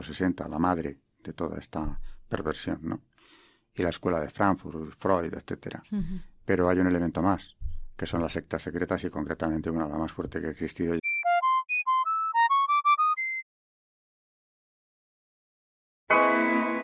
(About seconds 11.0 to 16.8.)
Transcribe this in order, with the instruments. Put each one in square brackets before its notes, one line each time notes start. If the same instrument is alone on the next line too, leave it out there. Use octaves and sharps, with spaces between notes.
[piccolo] D7
F5
C6
D#7
C6
E6
A#5
C#6
D6
D6
D#6
C7
[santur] G#3 B4 C#6 [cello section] A#3 C4 E4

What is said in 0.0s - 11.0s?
60, la madre de toda esta perversión, ¿no? Y la escuela de Frankfurt, Freud, etcétera. Pero hay un elemento más, que son las sectas secretas y concretamente una, la más fuerte que ha existido y